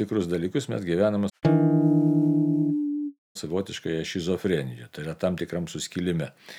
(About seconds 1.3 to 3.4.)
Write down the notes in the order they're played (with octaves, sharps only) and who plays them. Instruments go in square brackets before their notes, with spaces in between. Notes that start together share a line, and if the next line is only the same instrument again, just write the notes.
[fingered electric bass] D#3 E3 [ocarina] D4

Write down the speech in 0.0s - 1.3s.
tikrus dalykus, mes gyvename